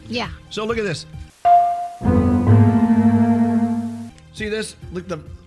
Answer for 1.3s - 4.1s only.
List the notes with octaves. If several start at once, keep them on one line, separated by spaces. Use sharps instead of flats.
F5
G1 F2 B3
G#2 A3 A#3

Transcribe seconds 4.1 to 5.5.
See this? Look the